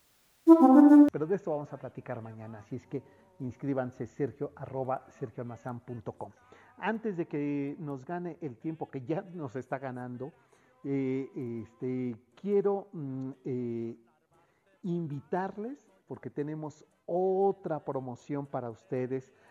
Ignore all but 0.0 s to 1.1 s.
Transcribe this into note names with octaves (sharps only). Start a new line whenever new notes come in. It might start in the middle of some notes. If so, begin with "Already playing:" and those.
E4
C4
D4
D4